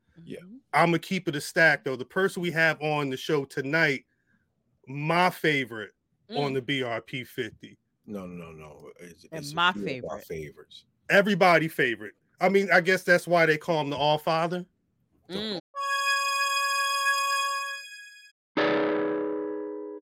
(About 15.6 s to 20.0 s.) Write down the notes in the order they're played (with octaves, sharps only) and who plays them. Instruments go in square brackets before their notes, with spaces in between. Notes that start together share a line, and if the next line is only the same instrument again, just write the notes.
[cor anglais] C#5 [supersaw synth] G#6 D#7
[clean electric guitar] D#4 G#4 B4 C#5 D5